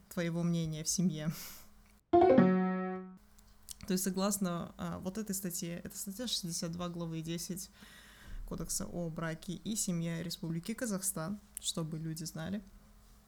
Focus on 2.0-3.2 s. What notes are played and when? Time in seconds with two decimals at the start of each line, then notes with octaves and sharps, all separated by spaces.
2.13 F4
2.21 F#4
2.30 C4
2.38 F#3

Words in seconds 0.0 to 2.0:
твоего мнения в семье.